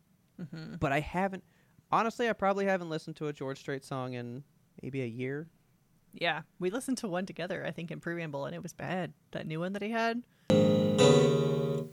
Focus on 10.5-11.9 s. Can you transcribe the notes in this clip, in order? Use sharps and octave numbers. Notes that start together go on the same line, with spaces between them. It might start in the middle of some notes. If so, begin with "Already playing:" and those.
Already playing: A#1 G#2 D#3
D#2 C#3 B3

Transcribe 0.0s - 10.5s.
Mm-hmm. but I haven't honestly I probably haven't listened to a George Strait song in maybe a year. Yeah, we listened to one together. I think in preamble, and it was bad. That new one that he had.